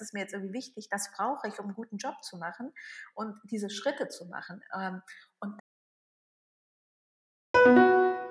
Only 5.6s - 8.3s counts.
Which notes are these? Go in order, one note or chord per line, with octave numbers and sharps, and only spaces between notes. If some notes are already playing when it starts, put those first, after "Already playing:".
B4
B3
F#4